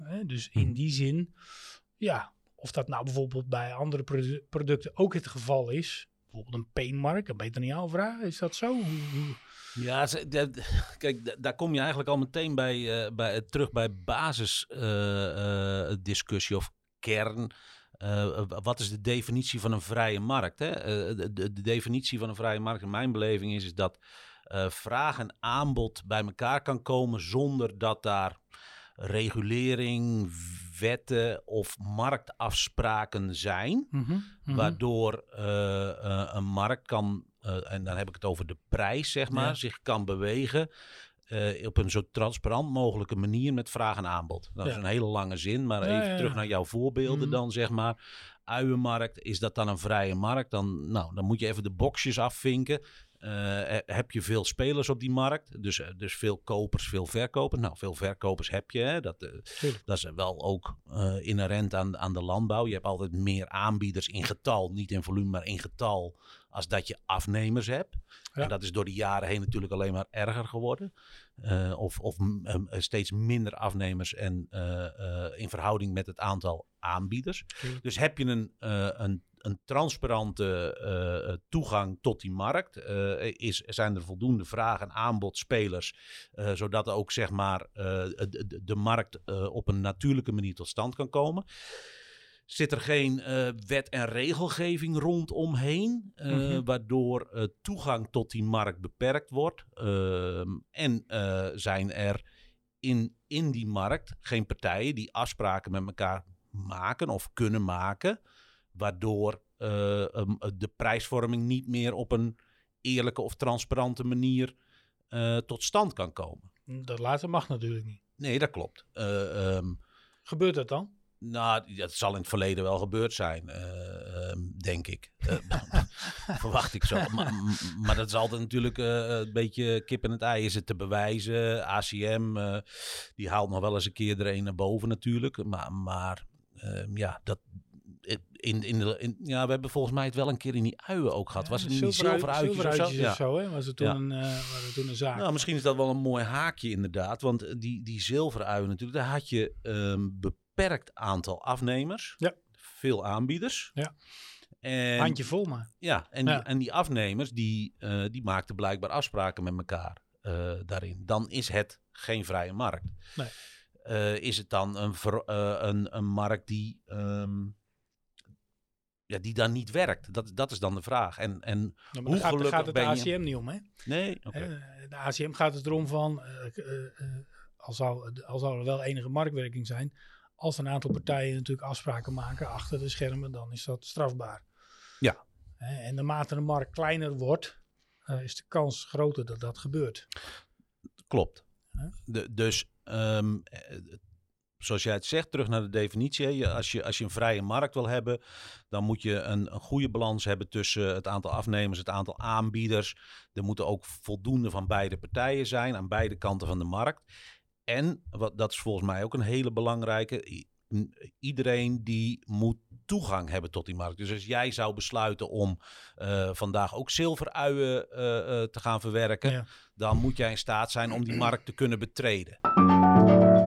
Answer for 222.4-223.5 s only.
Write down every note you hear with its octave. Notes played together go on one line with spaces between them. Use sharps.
E6
F#2 F#3 D6
A5
F#5
A2 F#3 E5
D5
E5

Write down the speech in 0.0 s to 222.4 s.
Hè? Dus in die zin, ja, Of dat nou bijvoorbeeld bij andere produ- producten ook het geval is. Bijvoorbeeld een peenmarkt, dat dan niet jou. Is dat zo? Ja, kijk, da- daar kom je eigenlijk al meteen bij, eh, bij, terug bij basisdiscussie of kern. Eh, wat is de definitie van een vrije markt? Hè? Eh, de, de, de definitie van een vrije markt in mijn beleving is, is dat eh, vraag en aanbod bij elkaar kan komen zonder dat daar regulering, wetten of marktafspraken zijn. Mhm, mhm. Waardoor eh, eh, een markt kan, eh, en dan heb ik het over de prijs, zeg maar, Ja. zich kan bewegen. op een zo transparant mogelijke manier met vraag en aanbod. Dat is een hele lange zin, maar Ja, even terug naar jouw voorbeelden Mhm. dan, zeg maar. Uienmarkt, is dat dan een vrije markt? Dan, nou, dan moet je even de boxjes afvinken. Eh, heb je veel spelers op die markt? Dus, eh, dus veel kopers, veel verkopers. Nou, veel verkopers heb je. Hè? Dat, eh, dat is wel ook eh, inherent aan, aan de landbouw. Je hebt altijd meer aanbieders in getal, niet in volume, maar in getal, als dat je afnemers hebt. Ja. En dat is door de jaren heen natuurlijk alleen maar erger geworden. Eh, of of mm, eh, steeds minder afnemers en eh, eh, in verhouding met het aantal aanbieders. Dus heb je een, eh, een, een transparante eh, toegang tot die markt, eh, is, zijn er voldoende vraag en aanbod spelers, eh, zodat ook zeg maar eh, de, de- markt eh, op een natuurlijke manier tot stand kan komen. Zit er geen eh, wet en regelgeving rondomheen, eh, Mhm. waardoor eh, toegang tot die markt beperkt wordt? Ehm, en eh, zijn er in, in die markt geen partijen die afspraken met elkaar maken of kunnen maken, waardoor eh, um, de prijsvorming niet meer op een eerlijke of transparante manier eh, tot stand kan komen? Dat laatste mag natuurlijk niet. Nee, dat klopt. Eh, ehm, Gebeurt dat dan? nou, dat zal in het verleden wel gebeurd zijn, eh, ehm, denk ik. Verwacht ik zo. Maar, maar dat is altijd natuurlijk een beetje kip en het ei. Is het te bewijzen? ACM, die haalt nog wel eens een keer er een naar boven natuurlijk. Maar, maar ehm, ja, dat... In, in de, in, ja, we hebben volgens mij het wel een keer in die uien ook gehad. Was het niet zilveruitjes of zo? Ja. of zo, hè? Was het toen, Ja. een, eh, was het toen een zaak? Nou, misschien is dat wel een mooi haakje inderdaad. Want eh, die, die zilveren uien natuurlijk, daar had je een beperkt aantal afnemers. Ja. Veel aanbieders. Ja. En, Handje vol maar. Ja, en, Die, en die afnemers die, eh, die maakten blijkbaar afspraken met elkaar daarin. Dan is het geen vrije markt. Nee. Is het dan een, ver- een, een markt die, ehm, ja, die dan niet werkt? Dat, dat is dan de vraag. En, en maar Hoe gaat, gelukkig gaat het de je? ACM niet om, hè? nee. Eh, De ACM gaat het erom van, eh, al, zou, al zou er wel enige marktwerking zijn, als een aantal partijen natuurlijk afspraken maken achter de schermen, dan is dat strafbaar. Ja. En naarmate de markt kleiner wordt, is de kans groter dat dat gebeurt. Klopt. De, dus ehm, eh, zoals jij het zegt, terug naar de definitie. als, je, als je een vrije markt wil hebben, dan moet je een, een goede balans hebben tussen het aantal afnemers, het aantal aanbieders. Er moeten ook voldoende van beide partijen zijn, aan beide kanten van de markt. En, wat, dat is volgens mij ook een hele belangrijke, iedereen die moet toegang hebben tot die markt. Dus als jij zou besluiten om eh, vandaag ook zilveruien eh, eh, te gaan verwerken, Ja. dan moet jij in staat zijn om die markt te kunnen betreden.